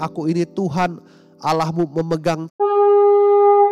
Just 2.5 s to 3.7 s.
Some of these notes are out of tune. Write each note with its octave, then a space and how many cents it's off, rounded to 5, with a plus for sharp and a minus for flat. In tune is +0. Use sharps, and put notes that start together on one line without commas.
G#4 -35